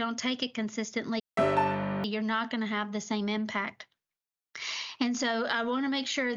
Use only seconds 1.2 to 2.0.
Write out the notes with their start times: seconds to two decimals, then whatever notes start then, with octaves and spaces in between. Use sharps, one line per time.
1.37 G1 G2 G3 E5
1.57 A5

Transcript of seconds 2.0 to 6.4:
you're not going to have the same impact. And so I want to make sure